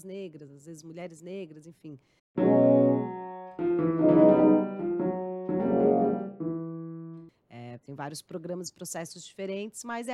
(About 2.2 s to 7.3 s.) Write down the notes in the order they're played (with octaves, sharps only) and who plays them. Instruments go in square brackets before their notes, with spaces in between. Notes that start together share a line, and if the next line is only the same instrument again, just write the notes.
[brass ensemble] B2 G#3 C#4 [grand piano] F#3
[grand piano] F3
E3
[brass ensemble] C#3 F#3 B3 D#4 [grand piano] F3
[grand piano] E3
G#3
G3
G3
F3
F#3
F#3
[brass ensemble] F#1 F2 C#3 F#3 A#3 [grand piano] G3
[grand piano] G#3
G3
E3